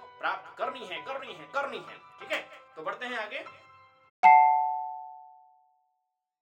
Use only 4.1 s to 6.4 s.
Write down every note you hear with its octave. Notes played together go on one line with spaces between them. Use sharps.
F#5 A5 C7